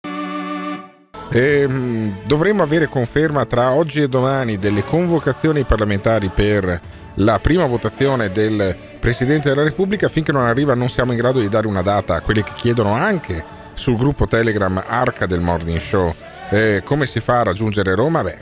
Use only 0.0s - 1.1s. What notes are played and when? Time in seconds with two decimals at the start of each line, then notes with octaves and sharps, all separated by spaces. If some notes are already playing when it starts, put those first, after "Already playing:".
0.04 F#3 D4